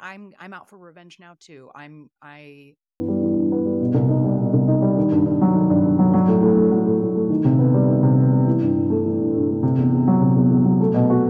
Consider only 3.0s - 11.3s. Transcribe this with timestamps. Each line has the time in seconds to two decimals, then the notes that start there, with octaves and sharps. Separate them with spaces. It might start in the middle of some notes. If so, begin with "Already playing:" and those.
Already playing: G2 E3 B3
3.08 G3
3.23 E3
3.36 G2
3.52 B3
3.65 G3
3.81 B2
3.95 C2
4.09 D#4
4.24 G3
4.38 B2
4.54 C2
4.68 D#4
4.82 G3
4.97 D#3
5.12 G2
5.26 G2
5.41 F#3
5.55 D#3
5.70 G2
5.85 G2
5.99 F#3
6.14 F#3
6.28 A2
6.42 A2
6.57 A3
6.72 F#3
6.86 A2
7.01 A2
7.15 A3
7.30 D#3
7.45 C3
7.59 B3
7.74 G3
7.88 D#3
8.03 C3
8.18 B3
8.32 G3
8.47 E3
8.62 G2
8.77 G2
8.90 A3
9.05 E3
9.20 G2
9.35 G2
9.49 A3
9.63 C3
9.78 E2
9.93 E2
10.07 F#3
10.21 C3
10.36 E2
10.51 E2
10.65 F#3
10.81 A3
10.94 B2
11.10 F#4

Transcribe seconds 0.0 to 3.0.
I'm I'm out for revenge now too. I'm I